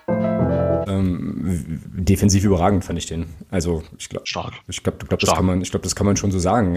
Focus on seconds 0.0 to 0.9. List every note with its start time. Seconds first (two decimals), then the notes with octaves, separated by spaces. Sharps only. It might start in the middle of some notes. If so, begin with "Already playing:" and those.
0.08 A2 F3 C5
0.24 E5
0.39 F2 C3 E3 E5
0.49 D5
0.59 E5
0.70 E3